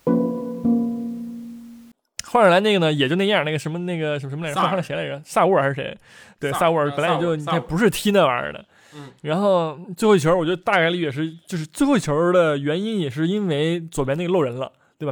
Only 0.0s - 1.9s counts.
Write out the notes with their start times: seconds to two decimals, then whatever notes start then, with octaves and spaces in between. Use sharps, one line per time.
0.07 F3 A#3 C#4 B4
0.64 F3 A#3 C#4